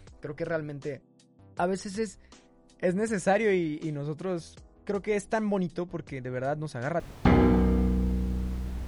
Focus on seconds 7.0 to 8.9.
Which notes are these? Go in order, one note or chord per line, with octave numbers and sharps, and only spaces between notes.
B1 F#2 B2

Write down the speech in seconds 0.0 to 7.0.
creo que realmente a veces es, es necesario y, y, nosotros creo que es tan bonito porque de verdad nos agarra